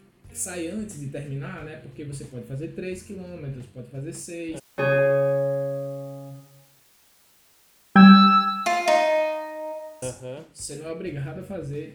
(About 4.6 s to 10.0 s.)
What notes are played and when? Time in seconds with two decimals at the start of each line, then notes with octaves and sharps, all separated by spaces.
4.78 C#3 G#4
7.96 G3 G5 E6 G#6
8.66 F4
8.88 D#4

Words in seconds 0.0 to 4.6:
sai antes de terminar, né? Porque você pode fazer 3 km, pode fazer 6.